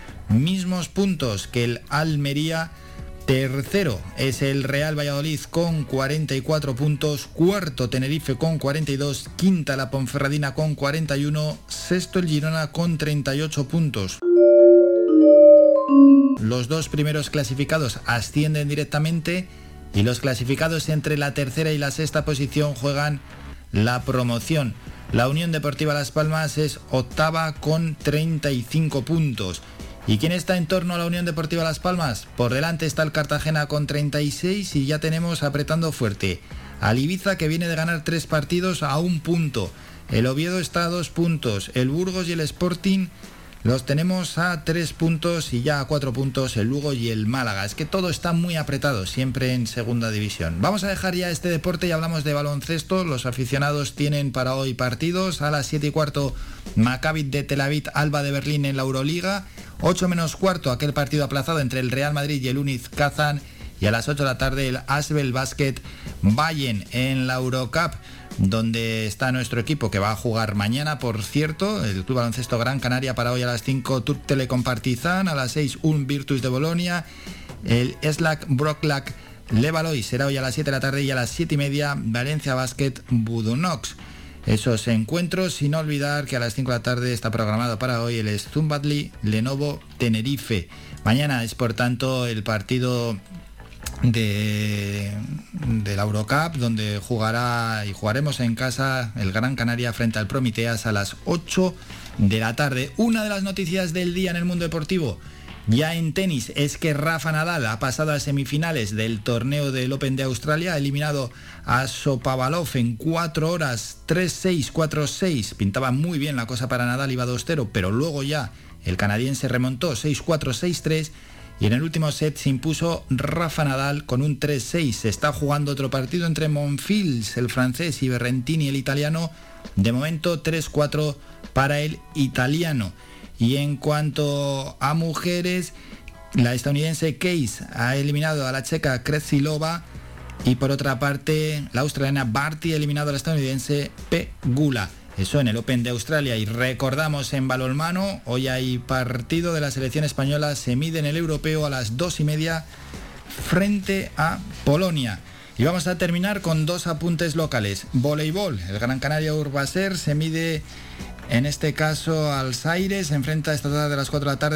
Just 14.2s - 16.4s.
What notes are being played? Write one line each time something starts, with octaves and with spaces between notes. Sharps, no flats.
F4
D5
F4
C#5
A4
D#4
D5
C#5
C6
C#4
C4